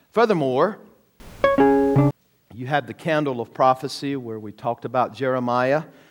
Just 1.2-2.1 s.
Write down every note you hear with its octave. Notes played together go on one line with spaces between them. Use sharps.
C#5
C#4 G#4
C#3 D4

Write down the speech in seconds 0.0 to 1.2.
Furthermore,